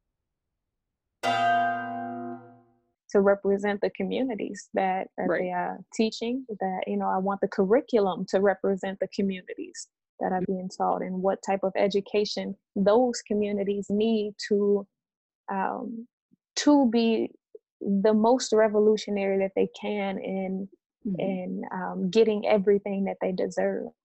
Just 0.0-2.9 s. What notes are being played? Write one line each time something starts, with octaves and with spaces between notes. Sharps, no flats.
A#2 B3 F5 G5